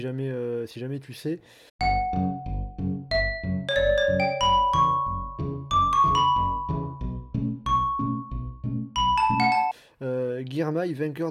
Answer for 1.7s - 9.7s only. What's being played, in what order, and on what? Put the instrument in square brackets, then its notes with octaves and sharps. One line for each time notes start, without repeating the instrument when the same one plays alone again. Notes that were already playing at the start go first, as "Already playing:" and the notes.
[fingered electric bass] G1 [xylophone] F#5
[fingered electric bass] F#2 C#3
G1
F#2 C#3
[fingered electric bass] G1 [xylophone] E5
[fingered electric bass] F#2 C#3
[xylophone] C#5
[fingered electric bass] G1 [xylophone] D5
[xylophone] C#5
[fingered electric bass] F#2 C#3
[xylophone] G5
[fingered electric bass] F#1 [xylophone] B5
[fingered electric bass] E2 C#3 E3 [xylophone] C#6
[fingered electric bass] F#1
E2 C#3 E3
[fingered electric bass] F#1 [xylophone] D6
[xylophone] C#6
[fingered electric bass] E2 C#3 E3
[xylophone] B5
[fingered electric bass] F#1
E2 C#3 E3
B1
B2 A3 C#4
[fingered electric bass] B1 [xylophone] C#6
[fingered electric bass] B2 A3 C#4
B1
B2 A3 C#4
[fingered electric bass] B1 [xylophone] B5
[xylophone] A5
[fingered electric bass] B2 A3 C#4
[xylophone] F#5
A5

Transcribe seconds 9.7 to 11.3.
euh, Girmay vainqueur